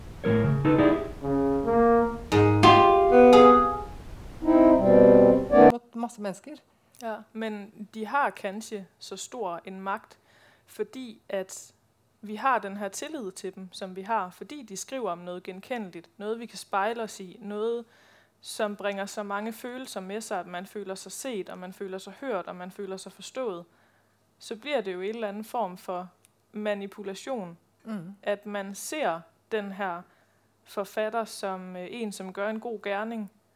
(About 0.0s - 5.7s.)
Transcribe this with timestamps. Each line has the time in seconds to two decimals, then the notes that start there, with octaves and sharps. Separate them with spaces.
0.24 A2 G#3 A#4 C#5
0.44 C#3
0.65 D#4 A4 B4
0.78 D#4 E4 G4 G#4 D5
1.23 C#3
1.65 A#3
2.32 G#2
2.63 F4 G4
3.12 B3
3.33 G#4 F5
4.43 C4 D#4 E4
4.77 B2 G3 C4
5.51 D#3 A3 B3 C#4 C#5 D5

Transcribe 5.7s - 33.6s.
mot masse mennesker. Ja, men de har kanskje så stor en makt, fordi at vi har den her tillid til dem, som vi har, fordi de skriver om noget genkendeligt, noget vi kan spejle os i, noget som bringer så mange følelser med sig, at man føler sig set, og man føler sig hørt, og man føler sig forstået, så bliver det jo en eller anden form for manipulation, Mm. at man ser den her forfatter som øh, en, som gør en god gerning,